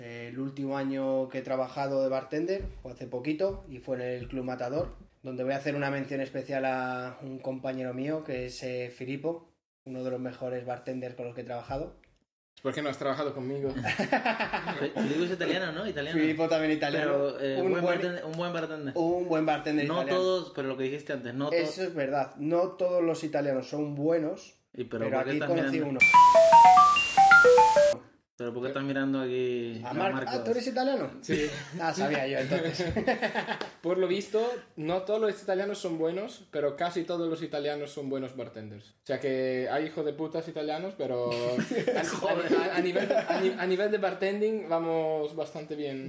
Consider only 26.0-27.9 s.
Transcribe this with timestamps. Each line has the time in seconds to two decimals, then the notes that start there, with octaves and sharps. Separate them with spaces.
26.01 D7
26.14 B5
26.35 E5
26.52 A#5
26.65 F#5
26.77 D6
26.96 F7
27.17 G5
27.31 F6
27.45 B4
27.58 A5
27.76 D5